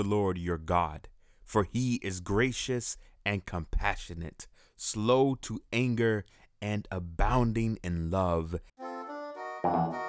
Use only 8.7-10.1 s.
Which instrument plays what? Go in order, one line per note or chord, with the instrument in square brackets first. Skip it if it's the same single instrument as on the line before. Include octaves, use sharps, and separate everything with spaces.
[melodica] C4 F4 A4
D4
F#4 A#4 D#5
[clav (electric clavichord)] F2 [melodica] D4
[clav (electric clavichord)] E2
[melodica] F#4 A#4 D#5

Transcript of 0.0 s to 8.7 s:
Lord your God, for he is gracious and compassionate, slow to anger and abounding in love,